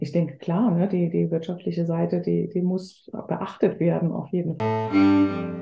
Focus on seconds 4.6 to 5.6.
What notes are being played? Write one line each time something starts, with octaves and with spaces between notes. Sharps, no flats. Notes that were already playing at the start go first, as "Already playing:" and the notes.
Already playing: A2 A3
G2 G3 D4
F2